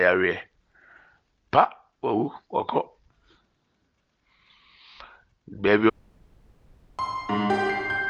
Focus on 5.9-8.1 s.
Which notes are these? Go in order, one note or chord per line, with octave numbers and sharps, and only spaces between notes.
C6
G#2
G4
C7
G6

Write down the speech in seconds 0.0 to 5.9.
yareɛ pa wawu wɔkɔ baabi